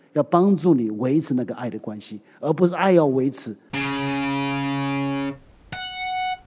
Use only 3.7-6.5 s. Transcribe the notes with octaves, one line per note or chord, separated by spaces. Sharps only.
C#3
F#5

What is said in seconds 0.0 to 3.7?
要帮助你维持那个爱的关系，而不是爱要维持